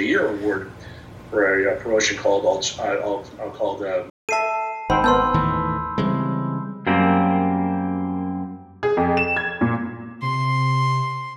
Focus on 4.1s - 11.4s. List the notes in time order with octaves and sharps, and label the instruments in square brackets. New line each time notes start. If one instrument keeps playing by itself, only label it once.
[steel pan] A4 E5 [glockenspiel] A5 C7 D#7
[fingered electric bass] G#1 [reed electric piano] D#4 F#5 E6 [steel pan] C5 G5 [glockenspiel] B5
[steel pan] B3 A#4 C5 [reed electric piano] A5 [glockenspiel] C6 E6 G6
[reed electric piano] D#2 [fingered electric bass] A2 D#3 E3
[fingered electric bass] C#3 E3 G#3 [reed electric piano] G3 C4
[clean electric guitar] F#2 G3 A#3 C4
[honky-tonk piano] G#4
F2
E7
G#6
A#2
[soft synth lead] C3 [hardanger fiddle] C6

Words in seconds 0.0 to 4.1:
Year award for a, uh promotion called uh, uh, called